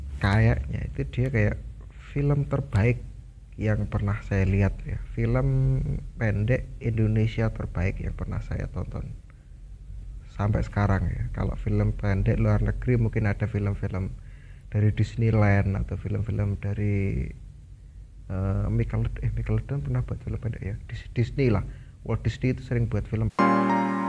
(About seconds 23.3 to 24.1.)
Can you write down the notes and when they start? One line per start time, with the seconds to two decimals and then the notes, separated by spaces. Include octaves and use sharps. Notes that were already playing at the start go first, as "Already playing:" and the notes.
23.39 A#2 G3 C#4 F4 C6
23.70 A#5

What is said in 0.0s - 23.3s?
kayaknya itu dia kayak film terbaik yang pernah saya lihat ya. Film pendek Indonesia terbaik yang pernah saya tonton sampai sekarang ya. Kalau film pendek luar negeri mungkin ada film-film dari Disneyland atau film-film dari uh, Michael eh Nickelodeon pernah buat film pendek ya? Disney lah. Walt Disney itu sering buat film